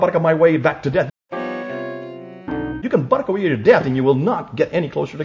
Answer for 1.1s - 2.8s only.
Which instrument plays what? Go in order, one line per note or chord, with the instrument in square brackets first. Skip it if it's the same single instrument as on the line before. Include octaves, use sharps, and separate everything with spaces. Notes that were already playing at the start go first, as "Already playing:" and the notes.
[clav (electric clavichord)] F3 G4 [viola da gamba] G3 B3 D#4 [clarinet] C#5
[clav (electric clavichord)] C3 [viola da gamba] F4
[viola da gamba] F#3
[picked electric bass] B1 C4 D4 [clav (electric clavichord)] F2 D3 [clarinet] D#4